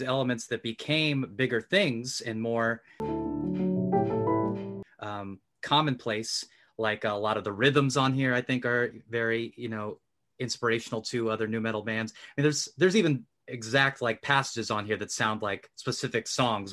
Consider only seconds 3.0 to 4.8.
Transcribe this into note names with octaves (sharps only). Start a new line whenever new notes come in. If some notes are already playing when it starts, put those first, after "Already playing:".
Already playing: D2 A4 A5
E4
D3
F#3
F#3
C3
A2 G4 G5
A2 A4 A5
E4 B4 B5
G3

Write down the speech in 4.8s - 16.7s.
um, commonplace. Like a lot of the rhythms on here, I think, are very, you know, inspirational to other nu metal bands. I mean, there's there's even exact like passages on here that sound like specific songs